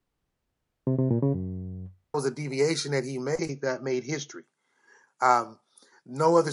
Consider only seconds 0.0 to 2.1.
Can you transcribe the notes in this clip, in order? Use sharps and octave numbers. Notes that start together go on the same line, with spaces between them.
C3
C3
A#2
C#3
F#2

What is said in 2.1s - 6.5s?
was a deviation that he made that made history. Um, no other